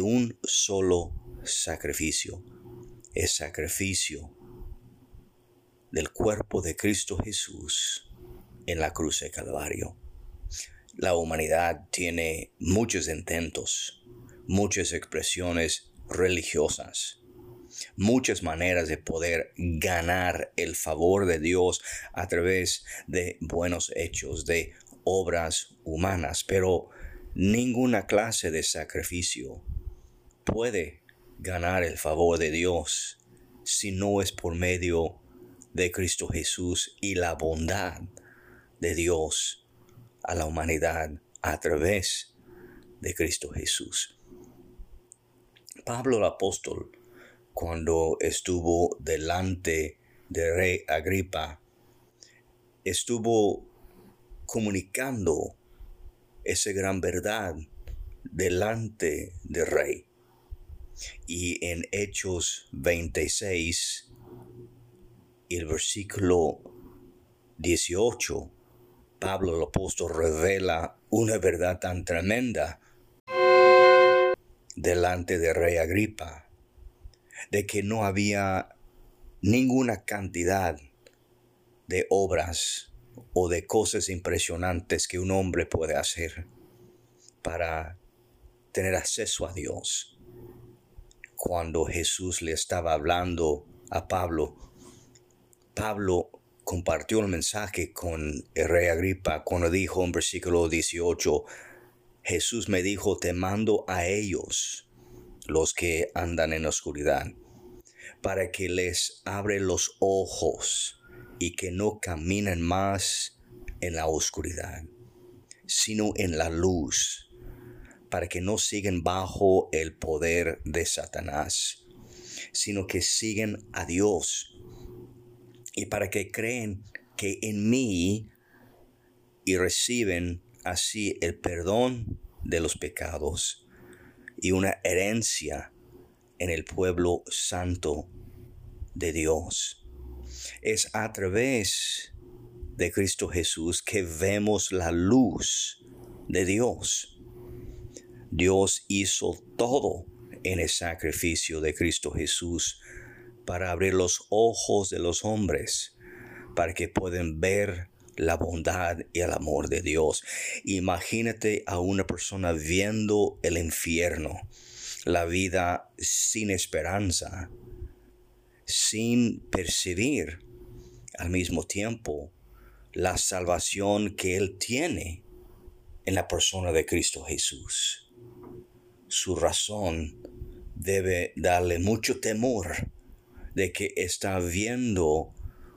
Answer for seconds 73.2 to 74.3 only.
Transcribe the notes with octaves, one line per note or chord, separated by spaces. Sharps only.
F#4 C5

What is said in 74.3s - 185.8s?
delante del rey Agripa, de que no había ninguna cantidad de obras o de cosas impresionantes que un hombre puede hacer para tener acceso a Dios. Cuando Jesús le estaba hablando a Pablo, Pablo compartió el mensaje con el rey Agripa cuando dijo en versículo 18, Jesús me dijo, te mando a ellos, los que andan en oscuridad, para que les abre los ojos y que no caminen más en la oscuridad, sino en la luz, para que no sigan bajo el poder de Satanás, sino que siguen a Dios, y para que creen que en mí y reciben así el perdón de los pecados y una herencia en el pueblo santo de Dios. Es a través de Cristo Jesús que vemos la luz de Dios. Dios hizo todo en el sacrificio de Cristo Jesús para abrir los ojos de los hombres, para que puedan ver la bondad y el amor de Dios. Imagínate a una persona viendo el infierno, la vida sin esperanza, sin percibir al mismo tiempo la salvación que Él tiene en la persona de Cristo Jesús. Su razón debe darle mucho temor de que está viendo